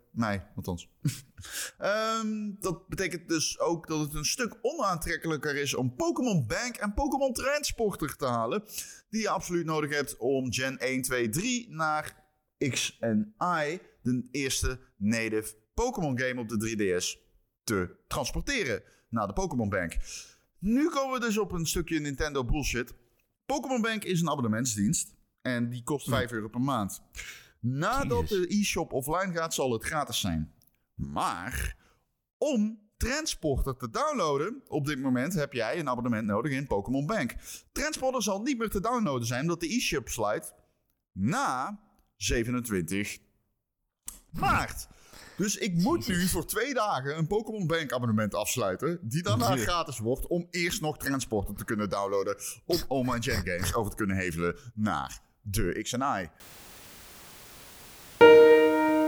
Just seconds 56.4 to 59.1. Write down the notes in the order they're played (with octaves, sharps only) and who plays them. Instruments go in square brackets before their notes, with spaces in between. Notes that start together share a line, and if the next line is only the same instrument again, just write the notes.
[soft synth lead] D#4 [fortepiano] A#4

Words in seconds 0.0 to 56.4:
Mij, althans. Ehm, dat betekent dus ook dat het een stuk onaantrekkelijker is om Pokémon Bank en Pokémon Transporter te halen. Die je absoluut nodig hebt om Gen 1, 2, 3 naar X en Y, de eerste native Pokémon game op de 3DS, te transporteren naar de Pokémon Bank. Nu komen we dus op een stukje Nintendo bullshit. Pokémon Bank is een abonnementsdienst. En die kost 5 euro per maand. Nadat Jezus. de e-shop offline gaat, zal het gratis zijn. Maar om Transporter te downloaden, op dit moment heb jij een abonnement nodig in Pokémon Bank. Transporter zal niet meer te downloaden zijn, omdat de e-shop sluit na 27 maart. Dus ik moet nu voor twee dagen een Pokémon Bank abonnement afsluiten. Die daarna gratis wordt. Om eerst nog Transporter te kunnen downloaden. Om mijn Gen games over te kunnen hevelen naar de XNI.